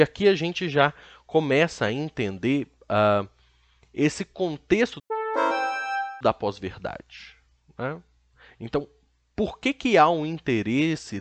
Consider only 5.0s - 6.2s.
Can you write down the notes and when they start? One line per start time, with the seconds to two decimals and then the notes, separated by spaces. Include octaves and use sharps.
5.10 A4
5.36 C#4 E4 A#4 C5
5.51 G5 E6